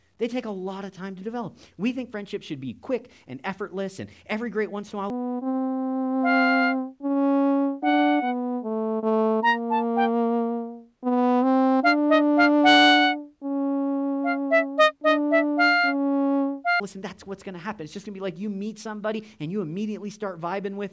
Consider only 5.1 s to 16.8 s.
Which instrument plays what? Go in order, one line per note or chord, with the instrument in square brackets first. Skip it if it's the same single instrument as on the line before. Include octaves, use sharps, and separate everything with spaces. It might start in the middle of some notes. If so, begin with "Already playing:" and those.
Already playing: [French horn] B3
C4
[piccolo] F5
[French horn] C#4
[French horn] D4 [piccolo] F#5
[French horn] B3
A3
A3
[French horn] A#3 [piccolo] A#5
[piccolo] A5
G5
[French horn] B3
C4
[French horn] D4 [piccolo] F5
[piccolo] D#5
F5
F#5
[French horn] C#4
[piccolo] F5
E5
D#5
[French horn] D4 [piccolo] D#5
[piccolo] E5
F5
[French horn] C#4
[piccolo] F5